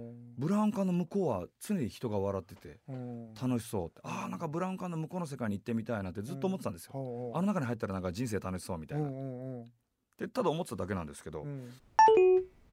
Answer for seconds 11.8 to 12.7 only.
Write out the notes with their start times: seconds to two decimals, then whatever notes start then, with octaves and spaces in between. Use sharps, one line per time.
11.99 A5
12.08 A4
12.17 F#4